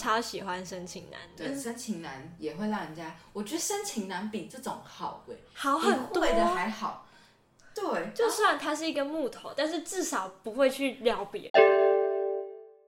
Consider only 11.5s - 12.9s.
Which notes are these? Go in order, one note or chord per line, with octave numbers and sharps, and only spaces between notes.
G4 A4 D5 E5 G5